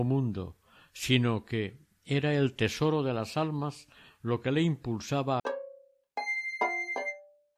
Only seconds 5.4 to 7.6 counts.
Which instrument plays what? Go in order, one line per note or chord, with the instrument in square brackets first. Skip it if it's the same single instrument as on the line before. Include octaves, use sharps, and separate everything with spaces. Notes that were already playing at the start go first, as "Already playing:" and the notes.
[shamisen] C5 C#5
[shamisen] G#5 [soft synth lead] C7
[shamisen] F4 F#5 B5
D5 G5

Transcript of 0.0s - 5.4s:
mundo, sino que era el tesoro de las almas lo que le impulsaba